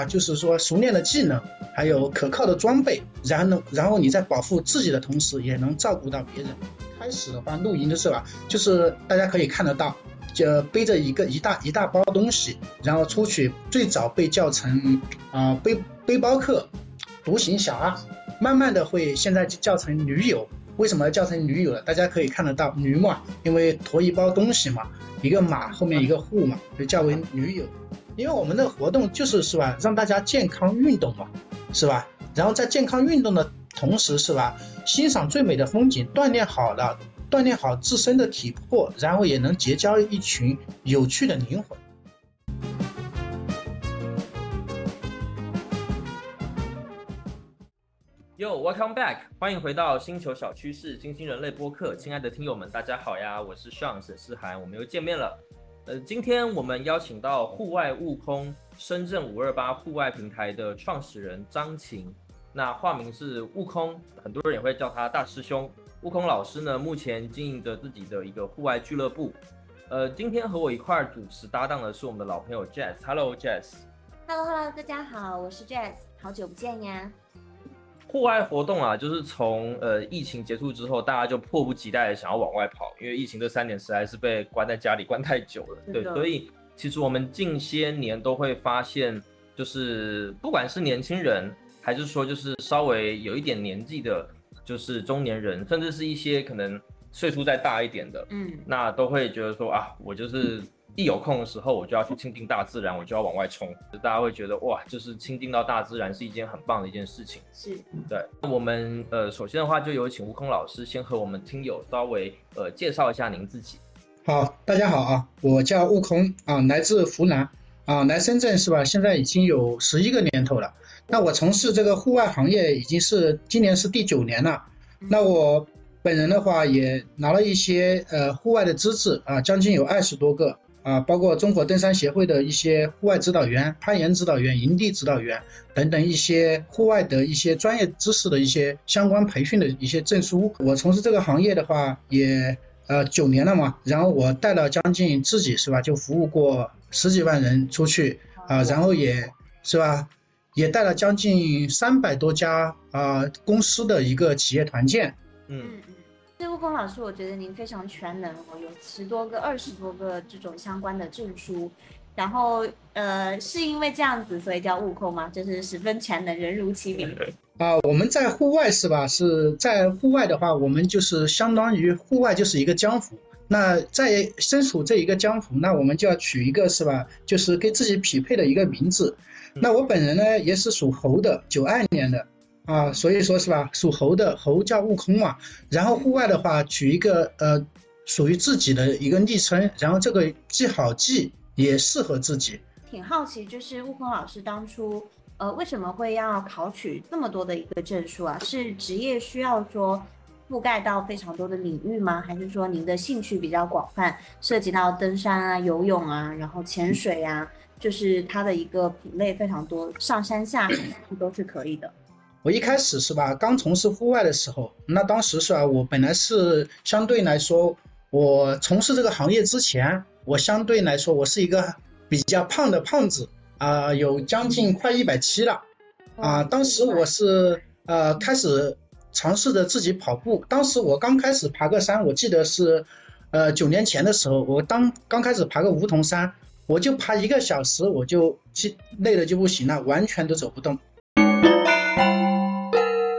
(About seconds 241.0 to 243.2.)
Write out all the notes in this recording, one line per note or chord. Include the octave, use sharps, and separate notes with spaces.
G#3 C#4 D#4 D6 C#7
F#3 E4 F4 D5 G7
E5 A#5 B5 F#6 C7 D7
G3 G5 B5
A#4 B4 F#5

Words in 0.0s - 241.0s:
就是说熟练的技能，还有可靠的装备。然后呢，然后你在保护自己的同时，也能照顾到别人。开始的话，露营的是吧？就是大家可以看得到，就背着一个一大一大包东西，然后出去。最早被叫成啊背背包客、独行侠。慢慢的会，现在就叫成驴友。为什么叫成驴友了？大家可以看得到，驴嘛，因为驮一包东西嘛，一个马后面一个户嘛，就叫为驴友。因为我们的活动就是是吧，让大家健康运动嘛，是吧？然后在健康运动的同时是吧，欣赏最美的风景，锻炼好了，锻炼好自身的体魄，然后也能结交一群有趣的灵魂。Yo, welcome back！欢迎回到星球小趋势金星人类播客。亲爱的听友们，大家好呀！我是 Sean 沈思涵，我们又见面了。呃，今天我们邀请到户外悟空深圳五二八户外平台的创始人张琴，那化名是悟空，很多人也会叫他大师兄。悟空老师呢，目前经营着自己的一个户外俱乐部。呃，今天和我一块主持搭档的是我们的老朋友 Jazz。Hello Jazz。Hello Hello，大家好，我是 Jazz，好久不见呀。户外活动啊，就是从呃疫情结束之后，大家就迫不及待的想要往外跑，因为疫情这三年实在是被关在家里关太久了。对，所以其实我们近些年都会发现，就是不管是年轻人，还是说就是稍微有一点年纪的，就是中年人，甚至是一些可能岁数再大一点的，嗯，那都会觉得说啊，我就是。一有空的时候，我就要去亲近大自然，我就要往外冲。大家会觉得哇，就是亲近到大自然是一件很棒的一件事情。是，对。我们呃，首先的话，就有请悟空老师先和我们听友稍微呃介绍一下您自己。好，大家好啊，我叫悟空啊，来自湖南啊，来深圳是吧？现在已经有十一个年头了。那我从事这个户外行业已经是今年是第九年了。那我本人的话也拿了一些呃户外的资质啊，将近有二十多个。啊，包括中国登山协会的一些户外指导员、攀岩指导员、营地指导员等等一些户外的一些专业知识的一些相关培训的一些证书。我从事这个行业的话，也呃九年了嘛，然后我带了将近自己是吧，就服务过十几万人出去啊，然后也是吧，也带了将近三百多家啊公司的一个企业团建，嗯。悟空老师，我觉得您非常全能哦，有十多个、二十多个这种相关的证书，然后呃，是因为这样子所以叫悟空吗？就是十分全能，人如其名啊。我们在户外是吧？是在户外的话，我们就是相当于户外就是一个江湖。那在身处这一个江湖，那我们就要取一个是吧？就是跟自己匹配的一个名字。那我本人呢，也是属猴的，九二年的。啊，所以说是吧，属猴的猴叫悟空嘛。然后户外的话，取一个呃，属于自己的一个昵称，然后这个既好记，也适合自己。挺好奇，就是悟空老师当初呃，为什么会要考取这么多的一个证书啊？是职业需要说覆盖到非常多的领域吗？还是说您的兴趣比较广泛，涉及到登山啊、游泳啊，然后潜水啊，就是它的一个品类非常多，上山下海都是可以的。我一开始是吧，刚从事户外的时候，那当时是吧，我本来是相对来说，我从事这个行业之前，我相对来说我是一个比较胖的胖子啊，有将近快一百七了啊。当时我是呃开始尝试着自己跑步，当时我刚开始爬个山，我记得是呃九年前的时候，我当刚开始爬个梧桐山，我就爬一个小时，我就累的就不行了，完全都走不动。